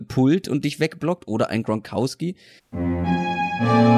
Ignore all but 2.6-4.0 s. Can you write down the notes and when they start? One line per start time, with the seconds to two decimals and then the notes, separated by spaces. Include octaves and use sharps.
2.76 F2
3.10 G#5
3.60 A#2 A3 C4 D5 G#5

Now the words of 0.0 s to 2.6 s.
pullt und dich wegblockt oder ein Gronkowski,